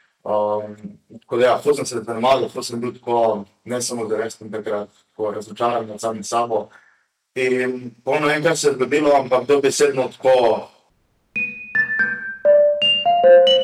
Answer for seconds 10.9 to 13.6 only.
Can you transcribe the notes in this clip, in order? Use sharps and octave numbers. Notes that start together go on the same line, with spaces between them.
D#7
A6
G6
D5
F7
F5
C5
F#7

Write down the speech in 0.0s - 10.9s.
Um, da ja, to sem se zanemarjal, to sem bil tako, ne samo zaresten takrat, tako razočaran nad samim sabo. In polno kaj se je zgodilo, ampak dobesedno tako